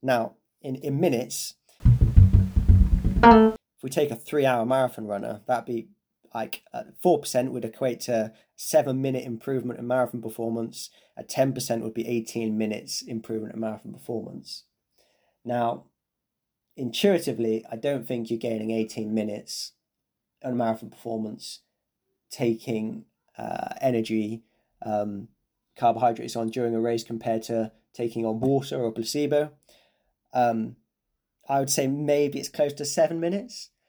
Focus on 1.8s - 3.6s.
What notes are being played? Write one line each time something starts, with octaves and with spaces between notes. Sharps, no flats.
A#2
A2
F#2
F#2
F#2
F#2
D#3
F3
F#3
A3
A#3
A3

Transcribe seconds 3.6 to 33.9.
if we take a three hour marathon runner, that'd be like uh, four percent would equate to seven minute improvement in marathon performance. At ten percent would be eighteen minutes improvement in marathon performance. Now, intuitively, I don't think you're gaining eighteen minutes on marathon performance taking uh, energy um, carbohydrates on during a race compared to taking on water or placebo. Um, I would say maybe it's close to seven minutes.